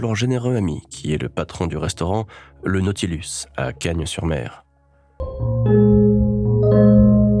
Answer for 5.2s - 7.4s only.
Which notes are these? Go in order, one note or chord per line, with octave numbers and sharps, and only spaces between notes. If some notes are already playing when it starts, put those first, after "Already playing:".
Already playing: C2 C5
A#2
G#3 G#4
C2
C2
A#2
D#5
G#3 C5
C2